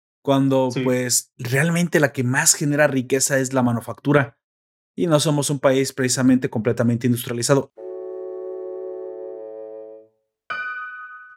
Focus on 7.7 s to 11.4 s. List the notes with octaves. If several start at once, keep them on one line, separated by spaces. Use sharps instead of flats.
A2 F#4
D#6 F#6 D7